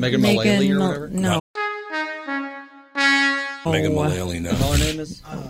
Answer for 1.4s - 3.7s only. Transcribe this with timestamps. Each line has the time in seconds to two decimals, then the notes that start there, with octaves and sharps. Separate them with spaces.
1.56 G#4
1.92 D#4
2.27 C#4
2.97 C#4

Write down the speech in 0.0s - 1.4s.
Megan Mullally or whatever? No.